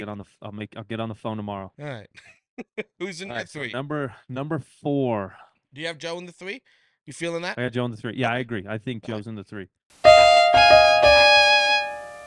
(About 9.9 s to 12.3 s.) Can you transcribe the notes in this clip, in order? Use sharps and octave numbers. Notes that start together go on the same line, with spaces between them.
D#5 F5
F5 G#5
D#5
D5 G#5